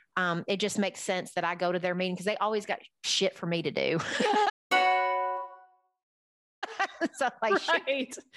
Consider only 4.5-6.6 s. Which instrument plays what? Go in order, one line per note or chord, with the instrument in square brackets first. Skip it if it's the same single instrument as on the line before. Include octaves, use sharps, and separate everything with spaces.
[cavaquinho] F#4 C#5 F#5 B5